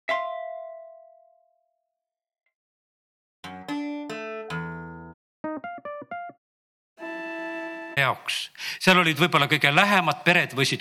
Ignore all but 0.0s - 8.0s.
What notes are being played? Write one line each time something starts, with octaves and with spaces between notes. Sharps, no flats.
E5 F5 C6
F#2
D4
A3
E2
D#4
F5
D5
F5
E4 A5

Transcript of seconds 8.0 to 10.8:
jaoks. seal olid võib-olla kõige lähemad pered võisid